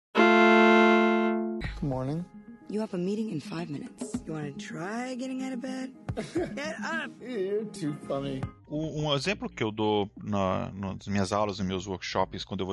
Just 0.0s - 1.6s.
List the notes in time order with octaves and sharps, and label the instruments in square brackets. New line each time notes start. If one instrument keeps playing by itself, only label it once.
[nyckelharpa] A3 F4